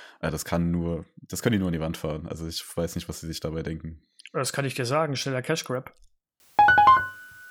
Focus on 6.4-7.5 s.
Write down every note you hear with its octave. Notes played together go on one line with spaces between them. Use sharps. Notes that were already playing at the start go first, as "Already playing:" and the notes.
G#5
F#6
G#5
C6
F#6